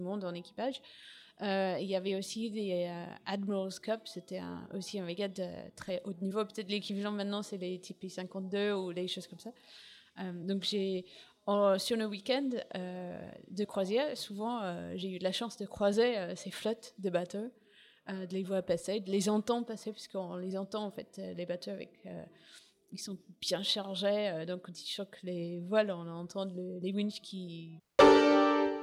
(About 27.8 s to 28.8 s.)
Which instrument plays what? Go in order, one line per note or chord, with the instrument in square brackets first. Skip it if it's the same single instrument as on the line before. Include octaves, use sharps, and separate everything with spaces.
[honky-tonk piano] D4 G4 A4 A#4 D5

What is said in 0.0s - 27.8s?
monde en équipage. Euh, il y avait aussi des euh, Admirals Cup, c'était aussi un méga de très haut niveau. Peut-être l'équivalent maintenant, c'est les TP 52 ou les choses comme ça. Euh, donc j'ai sur nos week-ends de croisière, souvent j'ai eu de la chance de croiser ces flottes de bateaux, de les voir passer, de les entendre passer, puisqu'on les entend en fait les bateaux avec ils sont bien chargés. Euh, donc, quand ils choquent les voiles, on entend les winches qui,